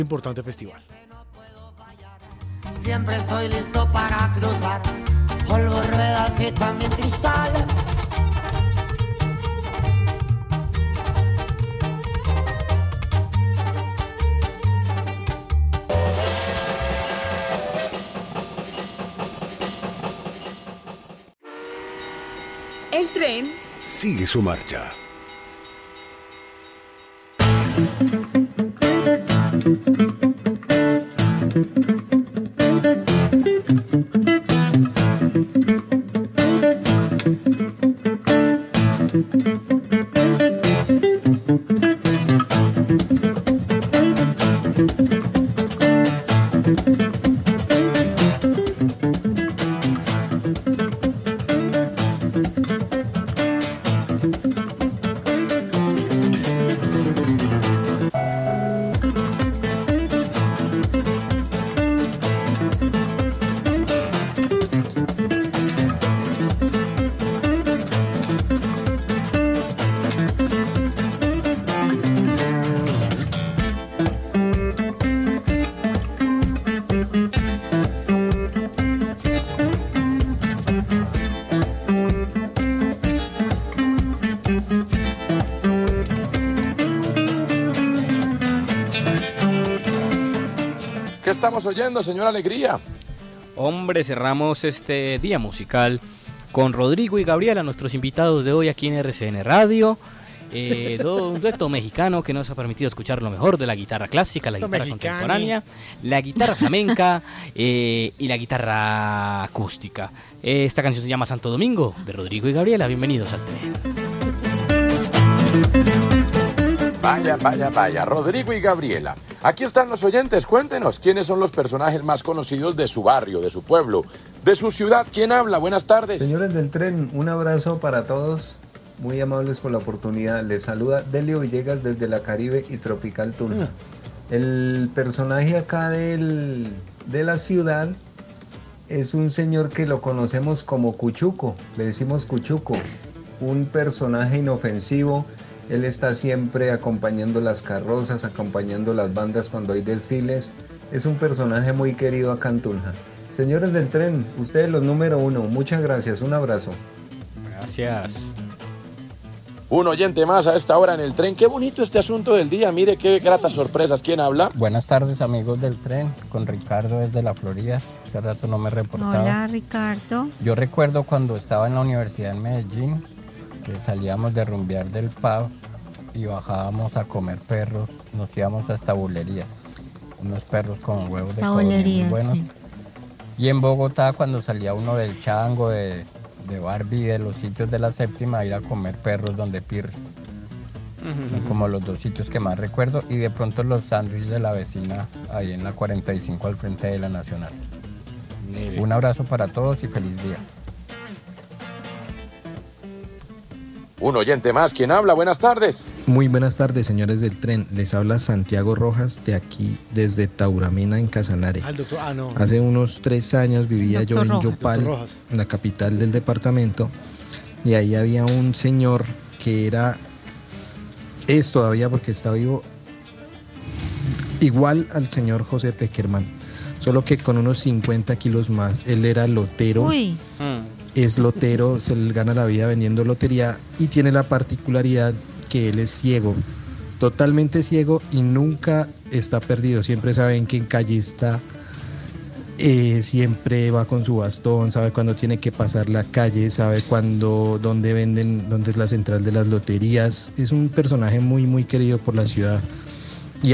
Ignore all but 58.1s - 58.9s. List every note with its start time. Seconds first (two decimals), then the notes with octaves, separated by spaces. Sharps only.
58.14 C3 E5 F#5
58.46 G#3 E5 F#5